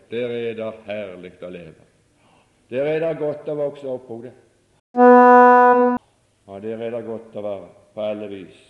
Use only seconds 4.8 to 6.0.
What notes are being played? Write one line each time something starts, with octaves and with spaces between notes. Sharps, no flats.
B3